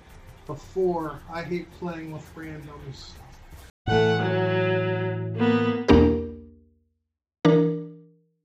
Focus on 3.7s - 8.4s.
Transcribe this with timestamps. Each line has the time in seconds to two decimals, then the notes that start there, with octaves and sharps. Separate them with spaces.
3.87 A2 E3 A3 F#5
4.20 F#3
5.36 A#3 B3
5.88 B1 E2 A#3 D4 G4 A#4
7.45 E3 D4 A#4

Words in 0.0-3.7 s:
before. I hate playing with randoms.